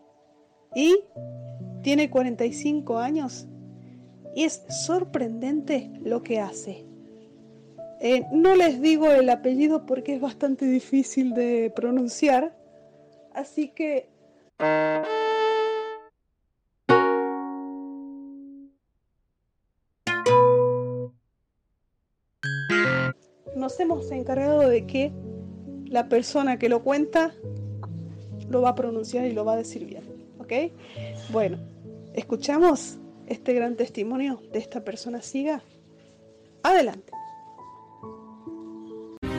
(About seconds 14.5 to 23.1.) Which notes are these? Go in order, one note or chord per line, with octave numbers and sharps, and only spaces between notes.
D#3
A4
C#4 F#4 A#4
F4
B2 B4
C#3 G6 G#6
G#3 F4 F6 B6
F2 C3 C5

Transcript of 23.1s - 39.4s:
nos hemos encargado de que la persona que lo cuenta lo va a pronunciar y lo va a decir bien, ¿ok? Bueno, escuchamos este gran testimonio de esta persona siga. Adelante.